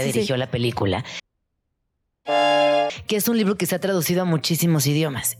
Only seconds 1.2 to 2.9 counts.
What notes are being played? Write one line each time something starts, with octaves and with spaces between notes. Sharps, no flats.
D3 F5 G#5